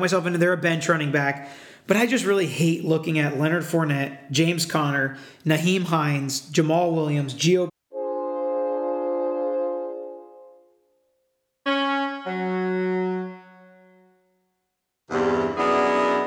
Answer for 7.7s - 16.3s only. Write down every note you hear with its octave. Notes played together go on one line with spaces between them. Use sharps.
D4 F4 G#4 C5
C#4
F#3
E2 G2 C3
F#2 B3 D4 E4 G#4 D#5